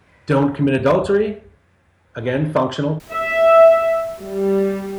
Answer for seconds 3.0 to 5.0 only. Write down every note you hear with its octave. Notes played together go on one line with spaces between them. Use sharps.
E5
G3